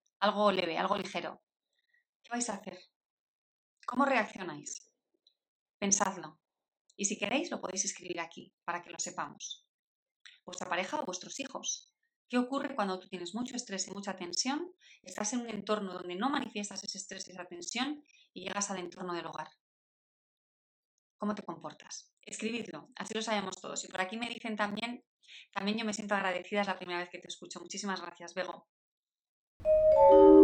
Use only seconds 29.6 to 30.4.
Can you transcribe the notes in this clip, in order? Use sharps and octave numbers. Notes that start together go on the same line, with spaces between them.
D#5
C#5 A5
D#4 G4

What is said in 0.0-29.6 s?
algo leve, algo ligero. ¿Qué vais a hacer? ¿Cómo reaccionáis? Pensadlo. Y si queréis, lo podéis escribir aquí para que lo sepamos. Vuestra pareja o vuestros hijos. ¿Qué ocurre cuando tú tienes mucho estrés y mucha tensión? Estás en un entorno donde no manifiestas ese estrés y esa tensión y llegas al entorno del hogar. ¿Cómo te comportas? Escribidlo, así lo sabemos todos. Y por aquí me dicen también, también yo me siento agradecida, es la primera vez que te escucho. Muchísimas gracias, Bego.